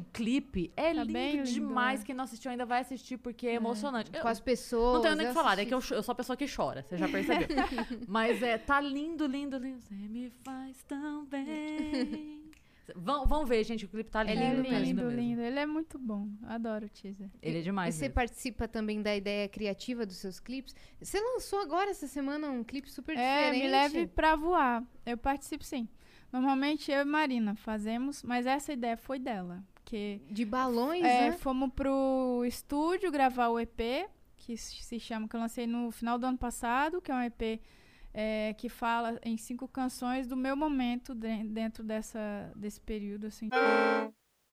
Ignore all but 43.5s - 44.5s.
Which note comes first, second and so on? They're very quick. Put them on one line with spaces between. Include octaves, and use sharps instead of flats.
C4 A#4 C#4 A3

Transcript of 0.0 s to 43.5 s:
o clipe é Tá lindo bem lindo, demais. é. Quem não assistiu ainda vai assistir, porque é, emocionante. Eu- Com as pessoas. Não tenho nem o que falar, é que eu, eu sou a pessoa que chora, você já percebeu. Mas é, tá lindo, lindo, lindo. Você me faz tão bem. Vão, vão ver, gente, o clipe tá lindo. É É lindo, lindo, tá lindo, mesmo. lindo. Ele é muito bom. Adoro o teaser. Ele é E demais. você mesmo. participa também da ideia criativa dos seus clipes. Você lançou agora essa semana um clipe super É, diferente. me leve pra voar. Eu participo sim. Normalmente eu e Marina fazemos, mas essa ideia foi dela. Porque De balões, é, né? fomos pro estúdio gravar o EP, que se chama, que eu lancei no final do ano passado, que é um EP é, que fala em cinco canções do meu momento de- dentro dessa, desse período assim,